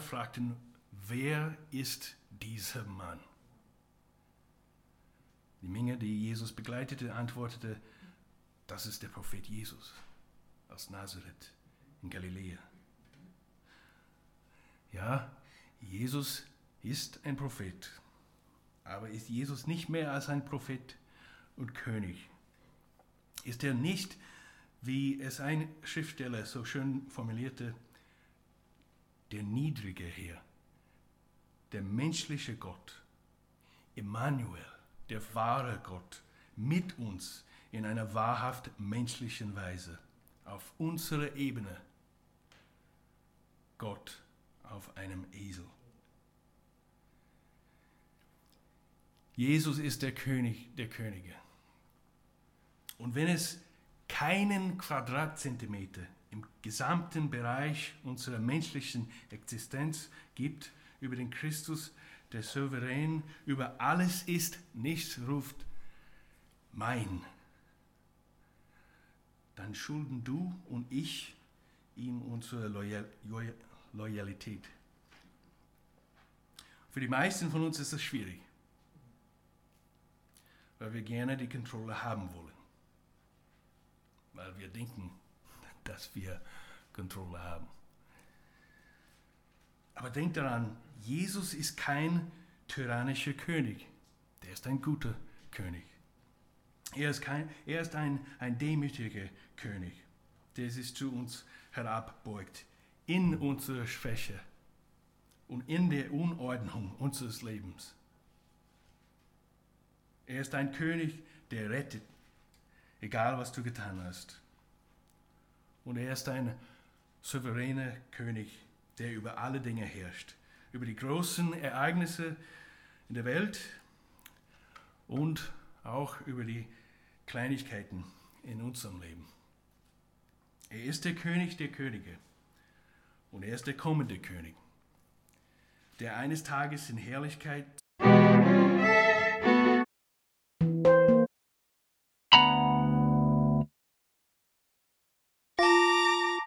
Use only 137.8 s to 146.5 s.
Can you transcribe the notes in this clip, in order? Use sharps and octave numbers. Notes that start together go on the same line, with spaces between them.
B2 E3 G#3 B3 F#4 G4
G3 C4 C#4 F4
A4 E5
A3 B3 F#4 A4
E3
C5
A#3
D2 B3 F#5 A#5 B5
F4 A5 A#5 D6 A#6